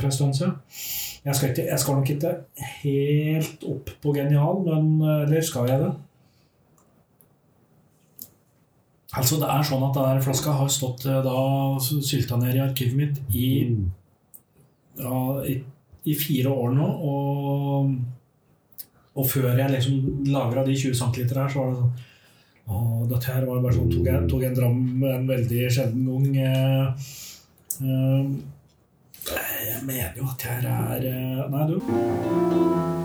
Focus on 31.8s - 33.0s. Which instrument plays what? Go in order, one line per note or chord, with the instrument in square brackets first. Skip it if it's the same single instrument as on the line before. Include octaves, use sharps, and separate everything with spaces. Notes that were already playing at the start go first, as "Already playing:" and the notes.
Already playing: [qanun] A#3 C4
[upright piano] A#2
[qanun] D4
[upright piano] A#1
[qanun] E4
[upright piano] F3
[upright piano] F2 [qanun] E4
[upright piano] E3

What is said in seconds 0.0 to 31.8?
for en stund siden. Jeg skal, ikke, jeg skal nok ikke helt opp på genial, men Eller skal jeg det? Altså, det er sånn at denne flaska har stått eh, da sylta ned i arkivet mitt i Mm. ja, i, i fire år nå, og, og før jeg liksom lagra de 20 cm her, så var det sånn og dette her var bare sånn Tok jeg, tok en dram en veldig sjelden gang. Eh, eh, jeg mener jo at jeg er eh, Nei, du